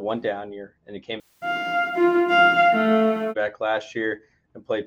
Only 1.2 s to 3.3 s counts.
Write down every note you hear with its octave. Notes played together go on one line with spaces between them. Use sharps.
F5
F4
F5
A3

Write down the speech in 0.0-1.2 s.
one down year, and he came